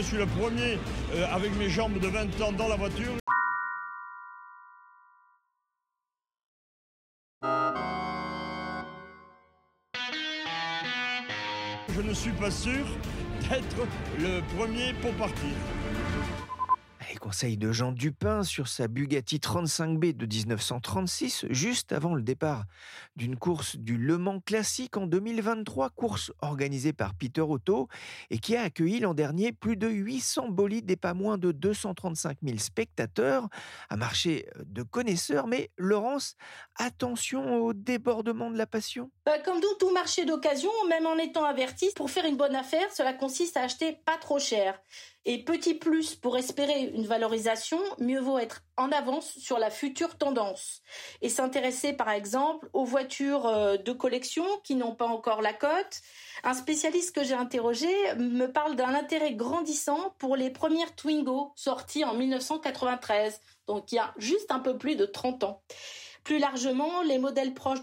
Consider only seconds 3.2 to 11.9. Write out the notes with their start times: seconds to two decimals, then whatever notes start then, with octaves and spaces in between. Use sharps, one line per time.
3.27 B5 C6 D6 F6 F#6 A#6
7.43 C3 D#4 G#4 E5 F6
7.75 D#2 F#3 F#5 C6 C#6 G6
9.95 B3
10.13 D#4
10.46 E3
10.84 B3
11.29 G#2